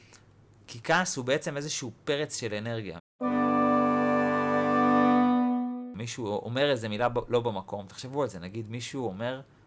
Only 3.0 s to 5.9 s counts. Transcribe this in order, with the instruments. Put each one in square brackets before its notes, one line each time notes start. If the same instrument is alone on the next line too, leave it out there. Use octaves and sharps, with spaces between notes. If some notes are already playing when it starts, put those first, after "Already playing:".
[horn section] G2 D3 D5 [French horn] B3